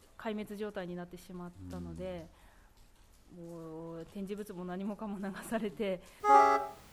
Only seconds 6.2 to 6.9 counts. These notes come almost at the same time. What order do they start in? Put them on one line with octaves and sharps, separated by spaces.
G#4 C#4 G4 E5